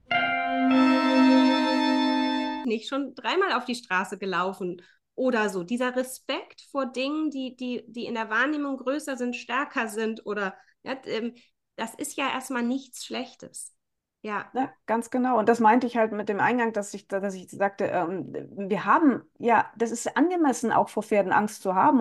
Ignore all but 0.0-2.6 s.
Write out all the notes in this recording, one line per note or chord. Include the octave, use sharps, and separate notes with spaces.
C4 F5 G5
D#4 E5 A5